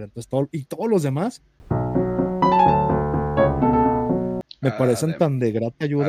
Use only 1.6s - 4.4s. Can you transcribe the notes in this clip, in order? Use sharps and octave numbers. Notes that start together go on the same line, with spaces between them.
B1
F#3
F#3
F#3 B5
A5
G#5
D2 A5
D2
D2
C#2 C#5
B2 A4
A4
B2
F#3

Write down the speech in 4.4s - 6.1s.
me ah, parecen tan de grata ayuda.